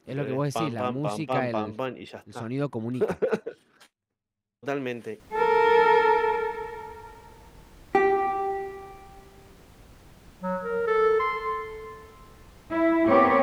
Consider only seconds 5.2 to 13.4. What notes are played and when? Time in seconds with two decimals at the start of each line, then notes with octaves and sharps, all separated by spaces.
5.33 A4 A#4
7.95 G4
10.42 F#3
10.63 A#4
10.87 A4
11.20 C6
12.70 E4
13.08 B3 C4 G4 A#4 C#5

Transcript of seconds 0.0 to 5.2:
Es lo que vos decís, la música, el, el sonido comunica. Totalmente.